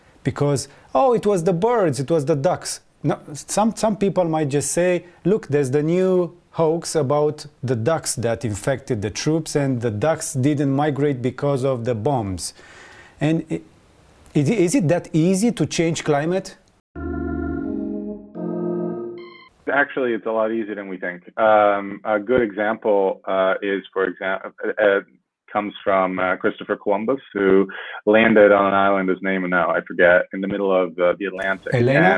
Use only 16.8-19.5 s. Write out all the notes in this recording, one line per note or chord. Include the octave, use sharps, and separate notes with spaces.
F#1 D#2 F4
G#3
A#2 F3 A3 D#4
C6